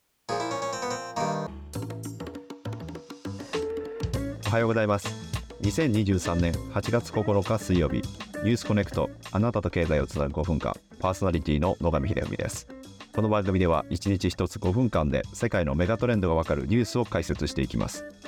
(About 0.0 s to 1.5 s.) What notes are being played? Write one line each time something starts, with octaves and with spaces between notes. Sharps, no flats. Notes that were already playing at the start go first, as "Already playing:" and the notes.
A#2 F3 G#4
E4
C#4
C#4
C4
B3
C4
G2 D#3 A#3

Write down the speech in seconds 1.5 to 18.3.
おはようございます。2023年8月9日水曜日。ニュースコネクトあなたと経済をつなぐ5分間パーソナリティの野上秀文です。この番組では1日1つ5分間で世界のメガトレンドがわかるニュースを解説していきます。